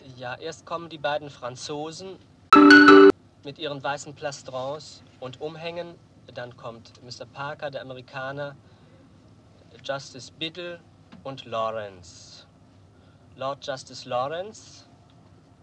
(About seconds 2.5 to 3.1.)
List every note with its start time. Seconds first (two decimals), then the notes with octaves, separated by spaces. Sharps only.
2.53 D4 G4 E6
2.70 F#6
2.88 D4 G4 E6